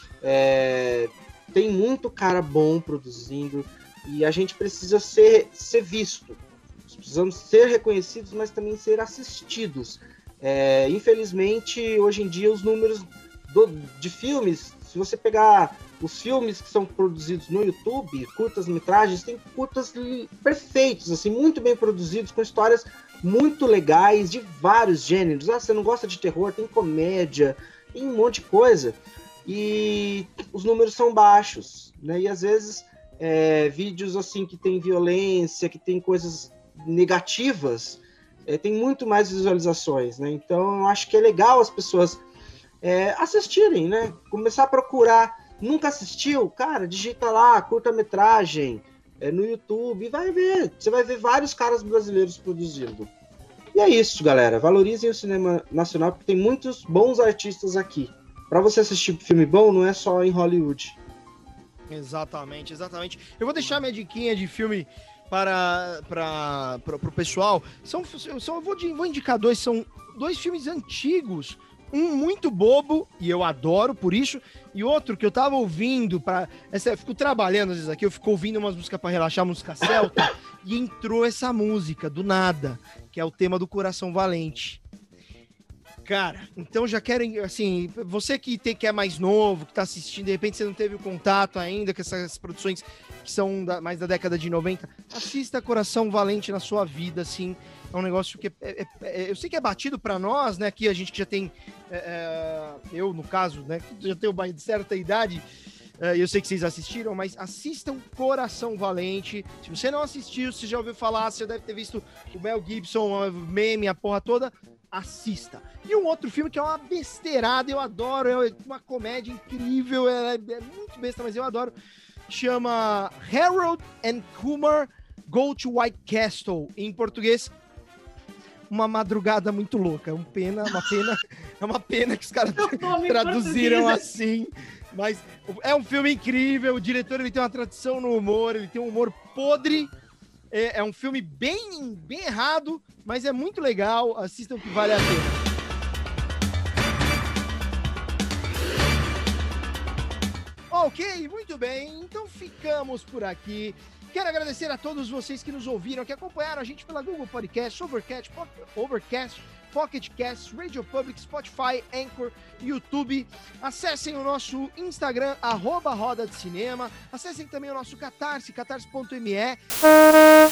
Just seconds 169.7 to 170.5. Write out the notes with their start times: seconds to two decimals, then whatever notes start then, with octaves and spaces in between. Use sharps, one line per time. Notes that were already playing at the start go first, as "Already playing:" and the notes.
169.84 D#4
170.13 D#4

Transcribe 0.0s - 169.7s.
É, tem muito cara bom produzindo e a gente precisa ser, ser visto precisamos ser reconhecidos, mas também ser assistidos. É, infelizmente, hoje em dia, os números do, de filmes, se você pegar os filmes que são produzidos no YouTube, curtas-metragens, tem curtas perfeitos, assim, muito bem produzidos, com histórias muito legais, de vários gêneros. Ah, você não gosta de terror, tem comédia, tem um monte de coisa. E os números são baixos, né? E às vezes é, vídeos assim que tem violência, que tem coisas negativas, é, tem muito mais visualizações, né? Então eu acho que é legal as pessoas é, assistirem, né? Começar a procurar. Nunca assistiu? Cara, digita lá, curta-metragem é, no YouTube vai ver. Você vai ver vários caras brasileiros produzindo. E é isso, galera. Valorizem o cinema nacional, porque tem muitos bons artistas aqui. Para você assistir filme bom, não é só em Hollywood. Exatamente, exatamente. Eu vou deixar minha diquinha de filme para, para, para o pessoal. São, são, eu vou, vou indicar dois, são dois filmes antigos. Um muito bobo, e eu adoro por isso, e outro que eu tava ouvindo para essa Eu fico trabalhando às vezes aqui, eu fico ouvindo umas músicas para relaxar, música celta, e entrou essa música do nada, que é o tema do Coração Valente. Cara, então já querem, assim, você que, tem, que é mais novo, que tá assistindo, de repente você não teve o contato ainda com essas produções que são da, mais da década de 90, assista Coração Valente na sua vida, assim, é um negócio que é, é, é, eu sei que é batido para nós, né, aqui a gente que já tem, é, é, eu no caso, né, já tenho uma certa idade, é, eu sei que vocês assistiram, mas assistam Coração Valente. Se você não assistiu, se já ouviu falar, você deve ter visto o Mel Gibson, o meme, a porra toda assista. E um outro filme que é uma besteirada, eu adoro, é uma comédia incrível, é, é muito besta, mas eu adoro. Chama Harold and Kumar Go to White Castle. Em português, uma madrugada muito louca. Um pena, uma pena, é uma pena que os caras traduziram assim. Mas é um filme incrível. O diretor ele tem uma tradição no humor, ele tem um humor podre é, é, um filme bem, bem errado, mas é muito legal. Assistam que vale a pena. Ok, muito bem. Então ficamos por aqui. Quero agradecer a todos vocês que nos ouviram, que acompanharam a gente pela Google Podcast, Overcast, Overcast Pocket Cast, Radio Public, Spotify, Anchor, YouTube. Acessem o nosso Instagram, arroba Roda de Cinema. Acessem também o nosso Catarse, catarse.me.